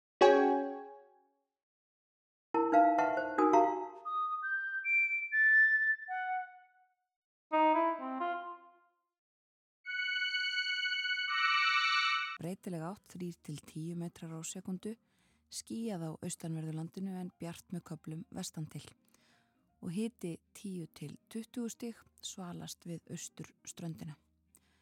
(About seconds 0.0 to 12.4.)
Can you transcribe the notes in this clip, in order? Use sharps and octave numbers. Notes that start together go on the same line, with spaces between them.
C#4 F#4 G#4 C#5 G5 G#5
E4 A#4 A5
D#4 B4 F5 A5
B4 E5 F#5 A5 C#6
C5
D#4 F#4 A#4 G#5 D#6
F#4 G4 F5 A5 A#5 C#6
D#6
G6
D7
A6
F#5
D#4
E4
C4
F4
F#6 C#7
D6 E6 F#6 A#6 C#7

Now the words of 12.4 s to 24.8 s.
breytileg átt 3-10 metrar á sekundu skíjað á austanverðurlandinu en bjart með köplum vestan til og hiti 10-20 stík svalast við austur ströndina.